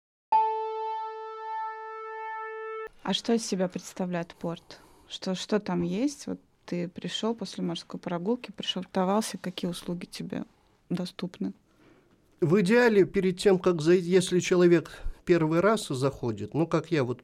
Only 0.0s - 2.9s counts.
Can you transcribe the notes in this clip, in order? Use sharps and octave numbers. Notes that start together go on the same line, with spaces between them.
A4 A5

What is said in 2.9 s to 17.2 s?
А что из себя представляет порт? Что, что там есть? Вот ты пришел после морской прогулки, пришвартовался, какие услуги тебе доступны? В идеале, перед тем, как зайти, если человек первый раз заходит, ну, как я вот